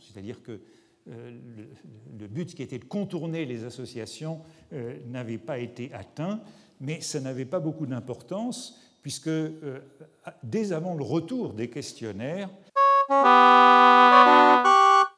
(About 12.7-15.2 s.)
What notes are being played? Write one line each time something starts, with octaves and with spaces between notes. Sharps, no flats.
C#5
C#4
B3 G4
C#5 D5
D4 F#4
G4 C#6 F#6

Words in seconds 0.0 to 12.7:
C'est-à-dire que euh, le, but qui était de contourner les associations euh, n'avait pas été atteint, mais ça n'avait pas beaucoup d'importance, puisque euh, dès avant le retour des questionnaires,